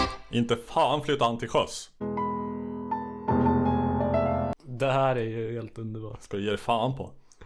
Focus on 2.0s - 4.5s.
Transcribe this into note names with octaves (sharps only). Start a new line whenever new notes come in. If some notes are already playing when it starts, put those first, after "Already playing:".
Already playing: E2 B2 G#3
B5
A5
F1 E2 B2 G#3 A5
A5
G#5
D5
E5
F5